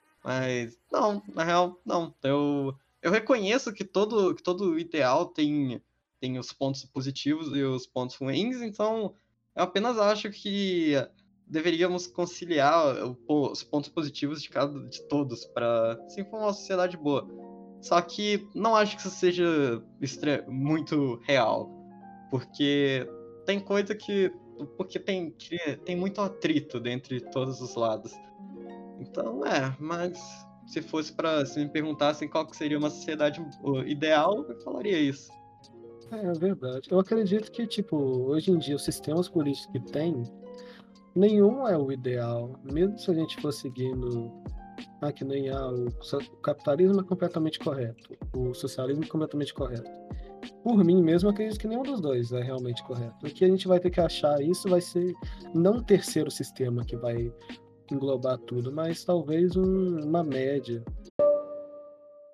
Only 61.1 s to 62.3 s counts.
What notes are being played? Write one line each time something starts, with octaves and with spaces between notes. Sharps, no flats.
D5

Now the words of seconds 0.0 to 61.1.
Mas, não, na real, não. Eu, eu reconheço que todo, que todo ideal tem, tem os pontos positivos e os pontos ruins, então eu apenas acho que deveríamos conciliar os pontos positivos de cada de todos para se formar uma sociedade boa. Só que não acho que isso seja muito real, porque tem coisa que porque tem tem muito atrito dentre todos os lados. Então é, mas se fosse para se me perguntassem qual seria uma sociedade ideal, eu falaria isso. É, é verdade. Eu acredito que, tipo, hoje em dia os sistemas políticos que tem, nenhum é o ideal. Mesmo se a gente for seguindo. Ah, que nem ah, o, o capitalismo é completamente correto, o socialismo é completamente correto. Por mim mesmo, acredito que nenhum dos dois é realmente correto. O que a gente vai ter que achar isso vai ser não um terceiro sistema que vai englobar tudo, mas talvez um, uma média.